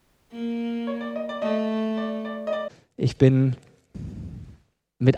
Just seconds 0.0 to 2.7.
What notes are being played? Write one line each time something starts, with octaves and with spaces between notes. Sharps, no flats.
A#3
C#5
D5
D#5
D5
A3 D#5
D5
D5
D#5
D5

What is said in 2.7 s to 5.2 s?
ich bin mit